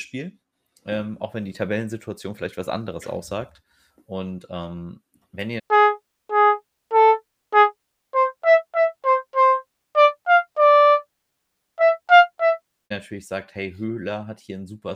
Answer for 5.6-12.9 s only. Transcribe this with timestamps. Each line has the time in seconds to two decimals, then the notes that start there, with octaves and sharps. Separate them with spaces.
5.71 G#4
6.32 G#4
6.93 A4
7.54 G#4
8.15 C5
8.45 E5
8.75 E5
9.05 C5
9.36 C5
9.97 D5
10.28 F5
10.58 D5
11.80 E5
12.11 F5
12.41 E5